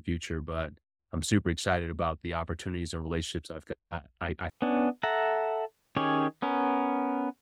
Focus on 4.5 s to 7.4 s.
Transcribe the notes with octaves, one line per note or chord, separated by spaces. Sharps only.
B3 C#4 D4
A4 E5 F#5 A#5
D#3 C#4 G4 G#4 C#5
B3 C#4 A#4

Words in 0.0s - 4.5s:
future, but I'm super excited about the opportunities and relationships I've got, I, I